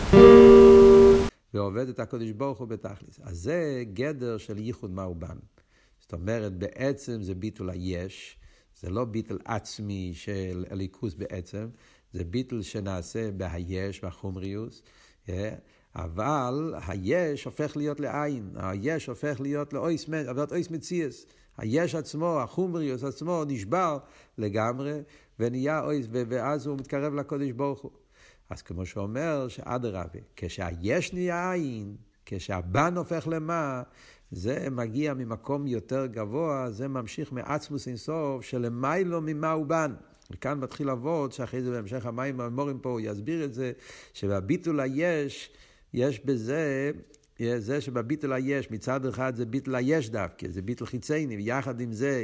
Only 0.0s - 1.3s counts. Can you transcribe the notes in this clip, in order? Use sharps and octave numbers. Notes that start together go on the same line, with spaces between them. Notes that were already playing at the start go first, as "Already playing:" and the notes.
G3 A#3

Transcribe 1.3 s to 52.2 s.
ועובד את הקדוש ברוך הוא בתכלס. אז זה גדר של ייחוד מאובן. זאת אומרת, בעצם זה ביטול היש, זה לא ביטול עצמי של הליכוס בעצם, זה ביטול שנעשה בהיש, בחומריוס, אה? אבל היש הופך להיות לעין, היש הופך להיות לאויס, מציאס. היש עצמו, החומריוס עצמו, נשבר לגמרי, ונהיה אויס, ואז הוא מתקרב לקודש ברוך הוא. אז כמו שאומר שאדרבה, כשהיש נהיה עין, כשהבן הופך למה, זה מגיע ממקום יותר גבוה, זה ממשיך מעצמוס אינסוף שלמיילו ממה הוא בן. וכאן מתחיל אבות, שאחרי זה בהמשך המים המורים פה הוא יסביר את זה, שבביטול היש, יש בזה, זה שבביטול היש, מצד אחד זה ביטול היש דווקא, זה ביטול חיצייני, ויחד עם זה